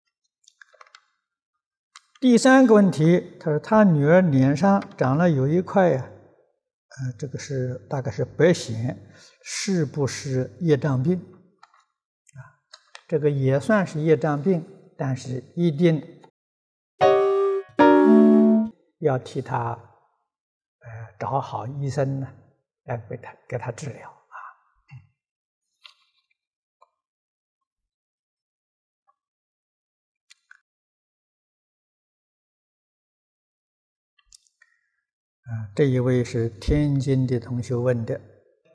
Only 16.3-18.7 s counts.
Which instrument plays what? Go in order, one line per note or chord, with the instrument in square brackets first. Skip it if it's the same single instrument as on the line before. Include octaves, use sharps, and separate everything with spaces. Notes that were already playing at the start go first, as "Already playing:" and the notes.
[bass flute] G4 [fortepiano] C#5 D#5 F#5
[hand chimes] D4 [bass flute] F#4 [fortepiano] A#4 D5
[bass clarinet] A3